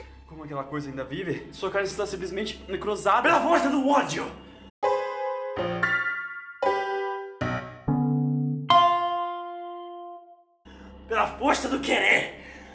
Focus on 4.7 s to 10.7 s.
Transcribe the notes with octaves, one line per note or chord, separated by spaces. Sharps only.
G#4 B4 C5
A#1 F3
C#6 F6 A6 B6
G4 B4
B1
D3 B3 C#4
F4 C6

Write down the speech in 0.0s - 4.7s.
Como aquela coisa ainda vive? Sua carne está simplesmente necrosada. Pela força do ódio!